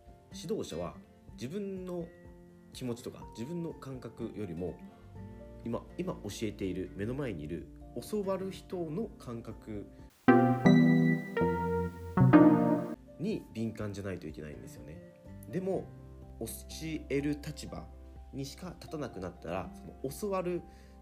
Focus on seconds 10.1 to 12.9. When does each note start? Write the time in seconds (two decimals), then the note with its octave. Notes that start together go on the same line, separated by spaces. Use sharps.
10.28 B2 C4 F4 G4
10.65 E3 G3 B3 B6
11.37 F2 A#4
12.17 C3 F#3
12.33 F3 A#3 D4 D#4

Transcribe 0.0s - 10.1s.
指導者は自分の気持ちとか自分の感覚よりも今今教えている目の前にいる教わる人の感覚